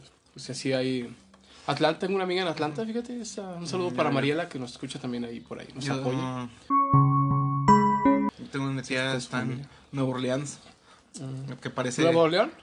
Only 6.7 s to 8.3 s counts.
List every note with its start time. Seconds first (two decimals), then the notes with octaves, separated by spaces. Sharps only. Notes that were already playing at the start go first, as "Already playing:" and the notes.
Already playing: C#4 C#6
6.94 C#3
7.31 C#3
7.68 G#3 B5
8.05 C#4